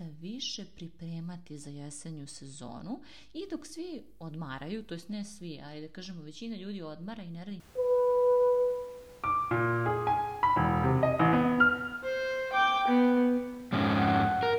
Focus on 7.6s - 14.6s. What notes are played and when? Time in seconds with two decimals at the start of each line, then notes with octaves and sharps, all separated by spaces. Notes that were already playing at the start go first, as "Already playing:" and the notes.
7.78 B4
9.24 D6
9.51 A#2
9.86 G#4
10.07 G#5
10.43 B5
10.56 E1
10.83 C3
11.03 D#5
11.19 A1
11.33 B3
11.60 F6
12.04 C5
12.53 G5 D6
12.87 B3
13.72 F2 G#2 C#4
13.99 F#5
14.43 A#4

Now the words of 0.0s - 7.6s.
više pripremati za jesenju sezonu i dok svi odmaraju, to jest ne svi, ali da kažemo većina ljudi odmara i ne radi